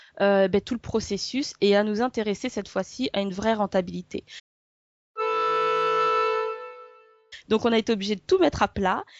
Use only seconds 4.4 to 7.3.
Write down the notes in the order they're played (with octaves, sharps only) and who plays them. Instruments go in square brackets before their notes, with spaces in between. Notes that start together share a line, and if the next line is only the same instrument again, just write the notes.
[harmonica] A4 B4 E6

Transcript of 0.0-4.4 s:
euh, ben, tout le processus et à nous intéresser cette fois-ci à une vraie rentabilité.